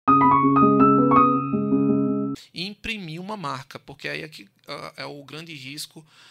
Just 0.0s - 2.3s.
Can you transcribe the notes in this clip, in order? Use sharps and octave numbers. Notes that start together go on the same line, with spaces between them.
C#3 D#6
C#3 B5
C#6
C#3
D#6
G#3
C#3 E6
B3
C#6
C#3 D#6
C#3
G#3
C#3
G#3
C#3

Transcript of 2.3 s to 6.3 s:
e imprimir uma marca, porque aí é, que, uh, é o grande risco